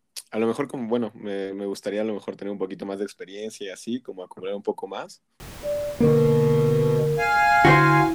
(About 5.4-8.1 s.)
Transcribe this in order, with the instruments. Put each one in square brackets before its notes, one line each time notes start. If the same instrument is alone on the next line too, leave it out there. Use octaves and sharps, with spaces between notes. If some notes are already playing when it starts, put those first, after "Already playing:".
[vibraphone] D5
[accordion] B2 [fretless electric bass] D3 A#3 [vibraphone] A#4
[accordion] F5 G#5
[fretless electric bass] D3 [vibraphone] E4 [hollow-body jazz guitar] F#4 C5